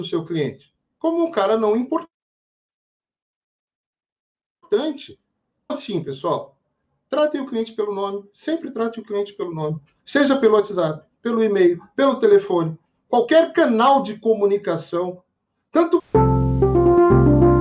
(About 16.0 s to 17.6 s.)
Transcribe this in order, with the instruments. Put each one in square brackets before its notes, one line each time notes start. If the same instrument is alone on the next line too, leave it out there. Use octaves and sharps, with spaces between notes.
[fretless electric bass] C2 C3 F3 C4 [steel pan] A4
[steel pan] G4
F4
F4
F4
[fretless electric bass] C2 C3 A3 [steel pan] G4
[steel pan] D4
F4